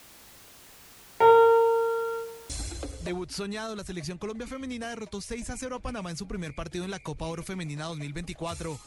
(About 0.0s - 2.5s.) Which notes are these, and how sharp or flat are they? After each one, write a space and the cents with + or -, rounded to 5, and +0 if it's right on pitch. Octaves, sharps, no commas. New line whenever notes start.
A#4 -30